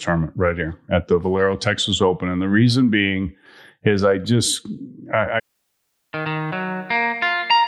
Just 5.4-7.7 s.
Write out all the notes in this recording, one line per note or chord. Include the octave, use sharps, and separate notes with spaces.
D#3
D#3
F#3
A#3
F4
A#5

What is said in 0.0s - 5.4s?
tournament right here at the Valero Texas Open. And the reason being is I just, I,